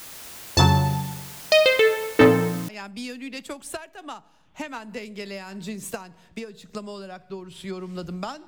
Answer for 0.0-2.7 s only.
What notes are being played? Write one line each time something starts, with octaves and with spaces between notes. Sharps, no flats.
F2 C#3 F#3 A5
D#5
C5
A4
A#2 F3 C4 D#4 A4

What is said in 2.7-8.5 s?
Yani bir yönüyle çok sert ama hemen dengeleyen cinsten bir açıklama olarak doğrusu yorumladım ben.